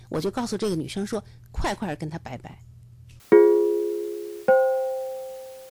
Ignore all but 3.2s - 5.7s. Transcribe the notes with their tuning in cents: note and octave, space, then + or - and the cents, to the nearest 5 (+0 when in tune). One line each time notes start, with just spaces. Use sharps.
F4 -10 G#4 +0 C5 +0
C5 +0 G5 +0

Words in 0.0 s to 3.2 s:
我就告诉这个女生说，快快跟他拜拜，